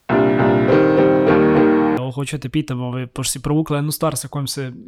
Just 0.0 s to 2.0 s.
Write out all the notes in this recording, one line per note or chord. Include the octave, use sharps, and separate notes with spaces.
C2 A#2 G3 D4
C2 A#2 G3 D4
D#3 G3 C4
D#3 G3 C4
D#2 D#3 G3 A#3
D#2 D#3 G3 A#3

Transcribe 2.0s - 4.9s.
ovo hoću da te pitam, ovaj pošto si provukla jednu stvar sa kojom se